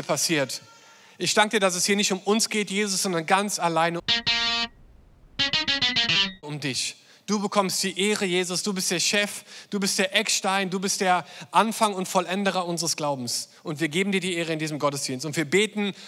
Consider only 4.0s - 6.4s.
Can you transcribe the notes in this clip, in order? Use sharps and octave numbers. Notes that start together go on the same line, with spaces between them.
A#3
A#3
C#4
D#4
C#4
B3
A#3
E3
G3